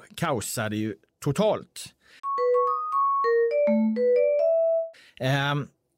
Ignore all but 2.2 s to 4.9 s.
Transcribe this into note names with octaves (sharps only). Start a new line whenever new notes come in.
C#6
B4
C#6
D#6
C#6
A#4
D5
A3
B4
D5
E5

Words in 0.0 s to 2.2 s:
kaosade ju totalt.